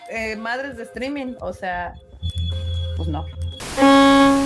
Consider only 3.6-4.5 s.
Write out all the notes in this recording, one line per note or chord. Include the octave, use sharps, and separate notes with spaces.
C#4